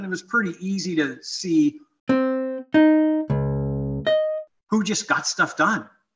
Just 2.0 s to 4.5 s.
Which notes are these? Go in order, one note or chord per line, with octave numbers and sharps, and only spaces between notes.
C4
D#4
C#2
D#5